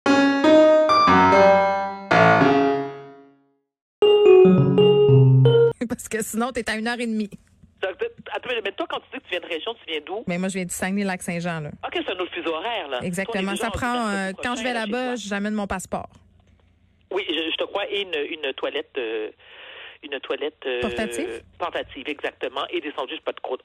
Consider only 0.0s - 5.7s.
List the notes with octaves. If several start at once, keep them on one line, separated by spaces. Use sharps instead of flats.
C#4
D#4
D6
F#2
G3
A1
C#3
G#4
F#4
F#3
C#3
G#4
C3
A#4